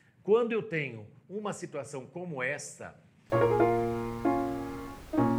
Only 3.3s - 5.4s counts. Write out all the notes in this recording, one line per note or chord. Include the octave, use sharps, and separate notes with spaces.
A#2 A#3 C#5
A#4
G#4
F4 A#4
C#4 F4
D#4
A#2 A#3 C#4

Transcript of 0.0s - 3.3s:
quando eu tenho uma situação como esta,